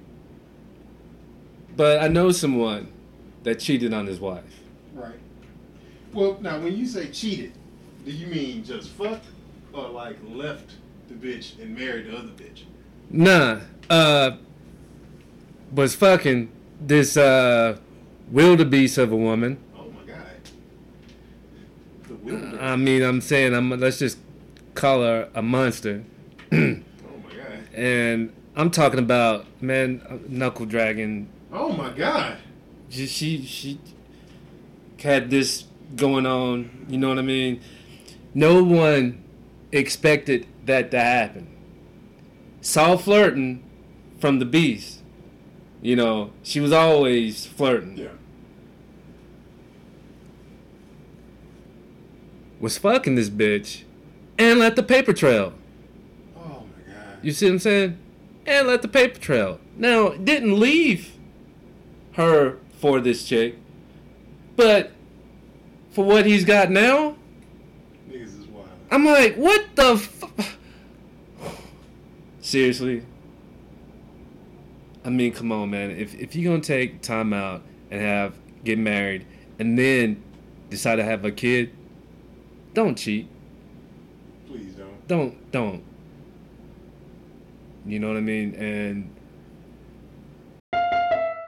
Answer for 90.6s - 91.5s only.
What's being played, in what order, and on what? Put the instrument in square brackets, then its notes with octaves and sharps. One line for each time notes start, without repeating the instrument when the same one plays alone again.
[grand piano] F5
F5
E5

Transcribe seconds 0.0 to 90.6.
but I know someone that cheated on his wife. Right. Well, now when you say cheated, do you mean just fucked or like left the bitch and married the other bitch? Nah, uh, was fucking this uh wildebeest of a woman. Oh my god. The wilderness. I mean, I'm saying, I'm let's just call her a monster. and I'm talking about man, uh, knuckle dragon. Oh my god. She she, she had this going on. You know what I mean? No one expected that to happen. Saw flirting from the beast. You know, she was always flirting. Yeah. Was fucking this bitch, and let the paper trail. You see what I'm saying? And let the paper trail. Now, didn't leave her for this chick, but for what he's got now, Niggas is wild. I'm like, what the f- Seriously? I mean, come on, man. If, if you're going to take time out and have, get married, and then decide to have a kid, don't cheat. Please don't. don't don't you know what i mean? And